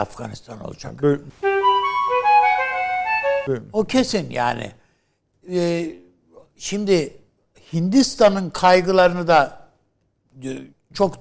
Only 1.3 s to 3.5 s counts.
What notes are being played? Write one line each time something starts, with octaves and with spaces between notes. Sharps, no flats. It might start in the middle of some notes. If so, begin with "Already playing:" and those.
G4
B5
C#6
B4
G#5
F#5
C5
F#5
A5
C#5